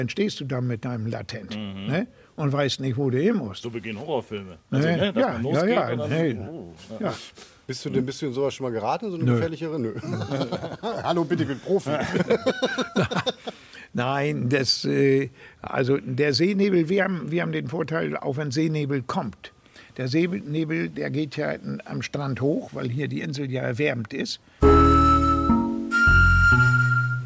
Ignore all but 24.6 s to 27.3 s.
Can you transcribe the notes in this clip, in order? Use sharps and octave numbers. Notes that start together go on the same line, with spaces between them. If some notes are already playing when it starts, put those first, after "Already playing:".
D#1 C#4 E4 G#4 E6
A#3
F6
F1
B2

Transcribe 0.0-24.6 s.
Dann stehst du da mit deinem Latent ne? und weißt nicht, wo du hin musst. So beginnen Horrorfilme. Ne, dass ja, man ja, ja, und dann- nee. oh, Ja. Bist du, denn, bist du in sowas schon mal geraten, so eine Nö. gefährlichere? Nö. Hallo, bitte, ich bin Profi. Nein, das, äh, also der Seenebel, wir haben, wir haben den Vorteil, auch wenn Seenebel kommt. Der Seenebel, der geht ja am Strand hoch, weil hier die Insel ja erwärmt ist.